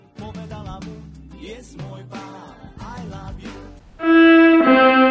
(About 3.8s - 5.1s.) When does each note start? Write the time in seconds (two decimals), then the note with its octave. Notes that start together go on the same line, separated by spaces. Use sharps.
4.03 E4
4.63 C4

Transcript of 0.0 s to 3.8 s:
Povedala mu, je môj pán, I love you.